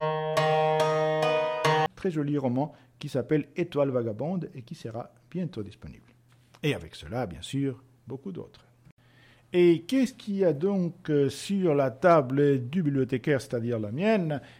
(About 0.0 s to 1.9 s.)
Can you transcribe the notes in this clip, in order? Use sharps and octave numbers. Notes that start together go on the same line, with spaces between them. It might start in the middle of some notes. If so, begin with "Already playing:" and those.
Already playing: D#3
D#3
D#4
B3
D#3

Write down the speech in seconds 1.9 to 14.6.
Très joli roman qui s'appelle Étoile vagabonde et qui sera bientôt disponible. Et avec cela, bien sûr, beaucoup d'autres. Et qu'est-ce qu'il y a donc euh, sur la table du bibliothécaire, c'est-à-dire la mienne,